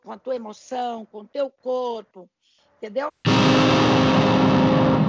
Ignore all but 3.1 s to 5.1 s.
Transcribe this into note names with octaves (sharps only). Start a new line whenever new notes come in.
D#3 G3 G#3 A#3 C4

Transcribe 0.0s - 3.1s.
com a tua emoção, com o teu corpo, entendeu?